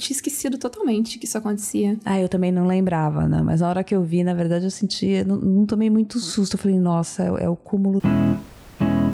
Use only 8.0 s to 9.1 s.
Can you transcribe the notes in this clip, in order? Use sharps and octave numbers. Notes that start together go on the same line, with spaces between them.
E2 B2 G#3 C#4 E4
E2 B2 G#3 C#4 E4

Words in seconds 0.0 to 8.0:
tinha esquecido totalmente que isso acontecia. Ah, eu também não lembrava, né? Mas na hora que eu vi, na verdade, eu senti. Não, não tomei muito susto. Eu falei, nossa, é, o- é o cúmulo